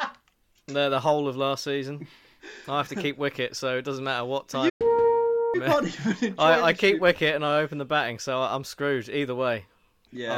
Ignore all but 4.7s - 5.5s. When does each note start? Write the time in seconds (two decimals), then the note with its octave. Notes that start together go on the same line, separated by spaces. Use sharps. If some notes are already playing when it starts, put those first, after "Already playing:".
4.81 A#4
4.99 A#4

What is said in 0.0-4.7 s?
The the whole of last season. I have to keep wicket, so it doesn't matter what time.